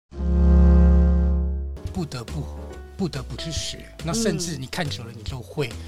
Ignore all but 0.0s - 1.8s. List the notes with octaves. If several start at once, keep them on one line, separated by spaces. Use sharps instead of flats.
C#2 F3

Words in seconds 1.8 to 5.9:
不得不。不得不去学，那甚至你看久了，你就会